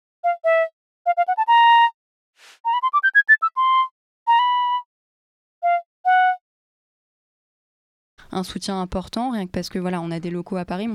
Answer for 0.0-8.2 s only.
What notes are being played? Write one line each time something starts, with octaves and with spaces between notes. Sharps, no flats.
F5
E5
F5
F5
F#5
A5
A#5
A#5
B5
C6
D6
G6
G#6
A6
E6
C6
A#5
B5
F5
F#5